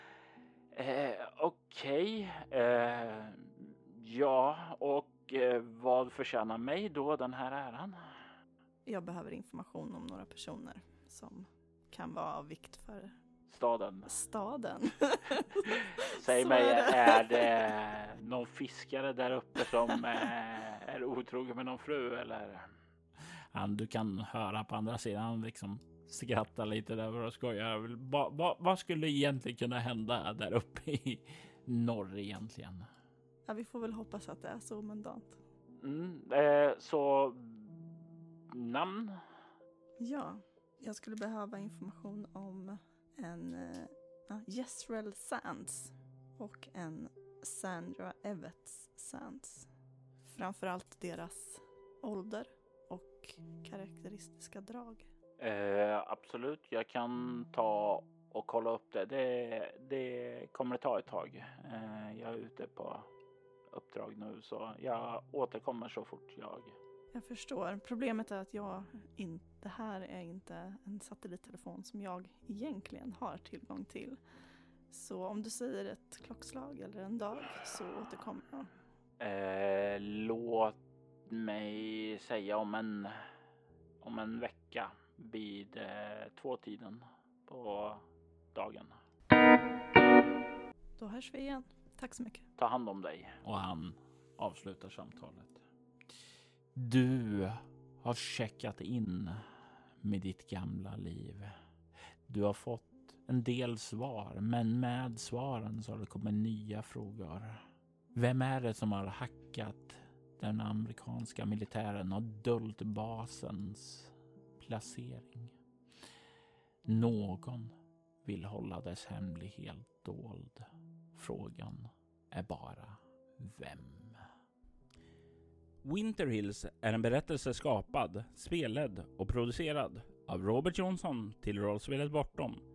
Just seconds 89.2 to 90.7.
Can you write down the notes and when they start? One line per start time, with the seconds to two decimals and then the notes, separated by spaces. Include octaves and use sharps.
89.32 B3 D#4 A#4
89.96 B3 D4 F#4 A#4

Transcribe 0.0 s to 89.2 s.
Eh, Okej. Okay. Eh, ja, och eh, vad förtjänar mig då den här äran? Jag behöver information om några personer som kan vara av vikt för Staden. Staden. Säg mig, är det. är det någon fiskare där uppe som eh, är otrogen med någon fru eller? Du kan höra på andra sidan liksom skratta lite där och skojar. Vad, vad, vad skulle egentligen kunna hända där uppe i norr egentligen? Ja, vi får väl hoppas att det är så mandant. Mm, eh, så namn? Ja, jag skulle behöva information om en Jezreel Sands och en Sandra Evets Sands. Framförallt deras ålder och karaktäristiska drag. Eh, absolut, jag kan ta och kolla upp det. Det, det kommer ta ett tag. Eh, jag är ute på uppdrag nu så jag återkommer så fort jag jag förstår. Problemet är att jag inte, det här är inte en satellittelefon som jag egentligen har tillgång till. Så om du säger ett klockslag eller en dag så återkommer jag. Eh, låt mig säga om en, om en vecka vid eh, tvåtiden på dagen.